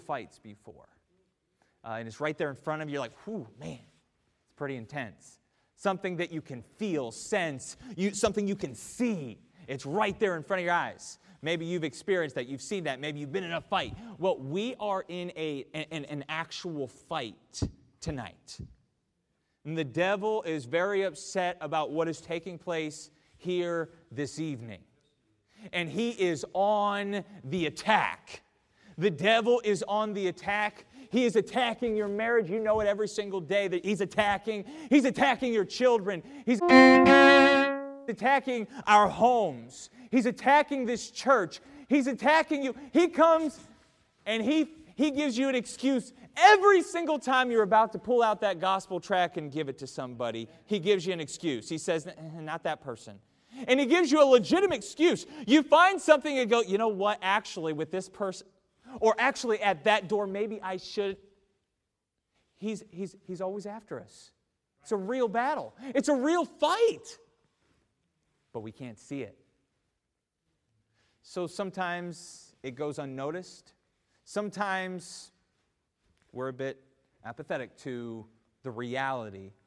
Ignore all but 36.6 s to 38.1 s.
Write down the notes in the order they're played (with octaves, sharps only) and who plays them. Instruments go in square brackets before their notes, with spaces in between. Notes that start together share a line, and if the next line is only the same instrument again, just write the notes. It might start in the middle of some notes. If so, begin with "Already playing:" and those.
Already playing: [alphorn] F4
[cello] C4
C#4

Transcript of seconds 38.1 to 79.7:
attacking our homes. He's attacking this church. He's attacking you. He comes and He, he gives you an excuse every single time you're about to pull out that gospel tract and give it to somebody. He gives you an excuse. He says, Not that person. And he gives you a legitimate excuse. You find something and go, you know what, actually, with this person, or actually at that door, maybe I should he's, he's, he's always after us. It's a real battle, it's a real fight, but we can't see it. So sometimes it goes unnoticed. Sometimes we're a bit apathetic to the reality